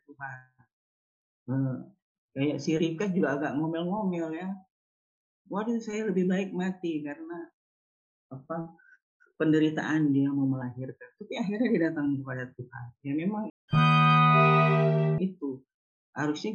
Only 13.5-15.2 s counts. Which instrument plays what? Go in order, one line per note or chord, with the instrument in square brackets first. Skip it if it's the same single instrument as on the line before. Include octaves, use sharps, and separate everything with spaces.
[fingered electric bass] D#3 A#3 [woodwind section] F#5 B5 D#6 [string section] G6
[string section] G4 A#4 E5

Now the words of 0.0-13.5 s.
Tuhan. Eh, kayak si Rika juga agak ngomel-ngomel ya. Waduh saya lebih baik mati karena apa penderitaan dia mau melahirkan. Tapi akhirnya dia datang kepada Tuhan. Ya memang